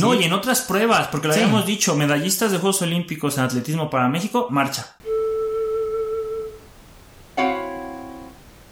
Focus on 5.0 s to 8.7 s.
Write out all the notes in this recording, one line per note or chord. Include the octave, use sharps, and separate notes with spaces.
A4
C4 E4 F#4 C#5 F5 F#5